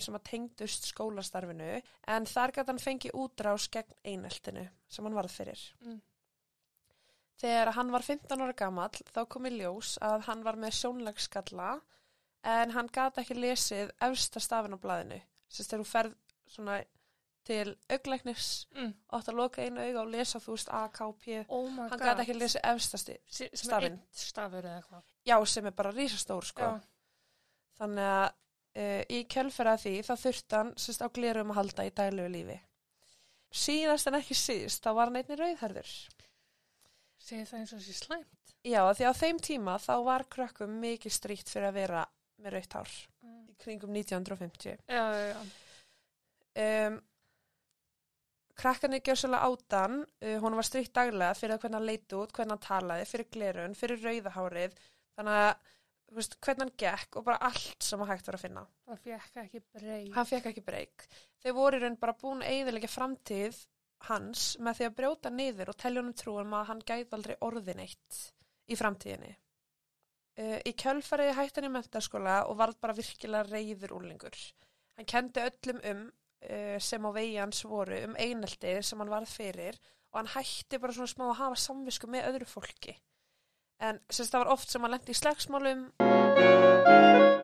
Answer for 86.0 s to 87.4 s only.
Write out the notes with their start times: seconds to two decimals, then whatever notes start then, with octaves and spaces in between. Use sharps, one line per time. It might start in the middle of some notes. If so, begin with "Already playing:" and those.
Already playing: B2 G#3 C#4 F4
86.11 C#5
86.36 A#2 F#3 C#4 C#5
86.61 C#5
86.86 D#3 G#3 C#4 F4 F5
87.03 F5
87.14 B4
87.19 C#5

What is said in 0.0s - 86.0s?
sem að tengdust skólastarfinu en þar gæti hann fengið útrás gegn eineltinu sem hann varð fyrir. Mm. Þegar hann var 15 ára gamall þá kom í ljós að hann var með sjónlagsskalla en hann gati ekki lesið efsta stafin á blaðinu. Sérst þegar þú ferð svona til auglæknis Mm. átt að loka einu auga og lesa þú veist A, K, P. Oh Hann gati ekki lesið efsta sti. Se- Sem stafinn. er eitt stafur eða eitthvað. Já, sem er bara rísastór sko. Já. Þannig að uh, í kjölfæra því þá þurfti hann sérst á glerum að halda í daglegu lífi. Síðast en ekki síðst þá var hann einnig rauðherður. Segir það eins og þessi slæmt. Já, því á þeim tíma þá var krökkum mikið stríkt fyrir að vera með rautt hár Mm. í kringum 1950. Já, já, já. Um, krakkarnir gjör svolítið átan, uh, hún var stríkt daglega fyrir hvernig hann leit út, hvernig hann talaði, fyrir glerun, fyrir rauðahárið, þannig að veist, hvernig hann gekk og bara allt sem að hægt var að finna. Það fekk ekki breyk. Hann fekk ekki breyk. Þeir voru í raun bara búin eiðilega framtíð hans með því að brjóta niður og telja honum trúum að hann gæti aldrei orðin eitt í framtíðinni. Uh, í kjölfariði hætti hann í mentaskóla og varð bara virkilega reyður úrlingur. Hann kendi öllum um uh, sem á vegi hans voru um einelti sem hann varð fyrir og hann hætti bara svona smá að hafa samvisku með öðru fólki. En sérst, það var oft sem hann lendi í slagsmálum